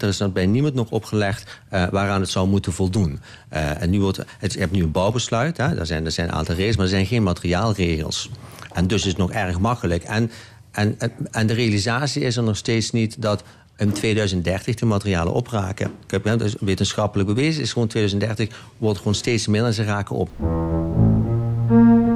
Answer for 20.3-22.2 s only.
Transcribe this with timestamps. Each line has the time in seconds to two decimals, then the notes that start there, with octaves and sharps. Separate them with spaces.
20.40 E2
20.89 A1
21.21 A#2
21.70 A#3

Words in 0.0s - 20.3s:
Er is bij niemand nog opgelegd eh, waaraan het zou moeten voldoen. Eh, en nu wordt, het, je hebt nu een bouwbesluit. Hè? Er, zijn, er zijn een aantal regels, maar er zijn geen materiaalregels. En dus is het nog erg makkelijk. En, en, en de realisatie is er nog steeds niet dat in 2030 de materialen opraken. Ik heb dat is wetenschappelijk bewezen. Is gewoon 2030 wordt gewoon steeds minder en ze raken op.